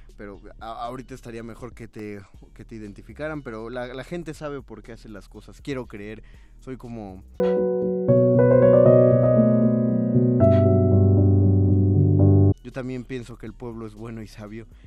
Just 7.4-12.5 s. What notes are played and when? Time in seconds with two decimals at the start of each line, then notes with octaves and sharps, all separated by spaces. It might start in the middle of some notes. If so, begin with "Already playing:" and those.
Already playing: F#3 B4
7.57 F#3
7.82 F#3
8.08 B2 C#5
8.35 B2 B4
8.51 C5
8.60 F#3 C#5
8.73 D5
8.85 B2 D#5
9.12 B2
9.23 D#5
9.36 A3
9.62 A3
9.89 F#3
10.14 B2
10.39 G2 E5
10.65 F#3
10.92 G2
11.17 G2
11.42 F#3
11.68 G2
11.94 D3
12.19 G2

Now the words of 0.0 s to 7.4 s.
pero ahorita estaría mejor que te, que te identificaran, pero la, la gente sabe por qué hace las cosas, quiero creer, soy como,